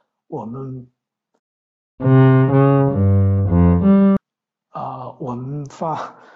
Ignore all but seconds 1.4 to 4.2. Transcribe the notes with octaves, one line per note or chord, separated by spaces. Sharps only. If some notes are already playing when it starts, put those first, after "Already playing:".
C3
C#3
G2
F2
G3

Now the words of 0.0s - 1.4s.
我们